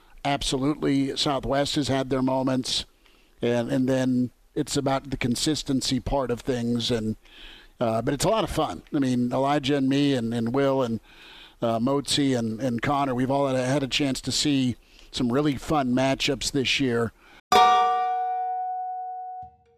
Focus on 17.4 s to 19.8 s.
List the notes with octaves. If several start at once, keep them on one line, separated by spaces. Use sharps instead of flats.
A#4 F#5 D6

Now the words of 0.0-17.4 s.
Absolutely, Southwest has had their moments, and and then it's about the consistency part of things. And uh, but it's a lot of fun. I mean, Elijah and me and, and Will and uh, and, and Connor, we've all had a, had a chance to see some really fun matchups this year.